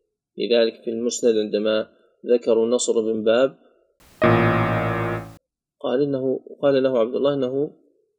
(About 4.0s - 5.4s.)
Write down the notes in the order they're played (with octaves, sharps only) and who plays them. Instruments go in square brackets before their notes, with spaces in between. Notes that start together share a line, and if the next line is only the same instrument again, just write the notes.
[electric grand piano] A1 A#2 D#5